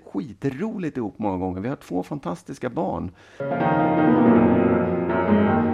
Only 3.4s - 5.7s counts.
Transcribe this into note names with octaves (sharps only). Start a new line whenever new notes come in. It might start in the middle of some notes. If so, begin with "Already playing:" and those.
Already playing: C#3 C#4
F3 F4
D#3 D#4
F3 F4
D#3 D#4
B2 B3
A#2 A#3
F#2 F#3
F2 F3
F2 F3
F#2 F#3
G#2 G#3
D#2 D#3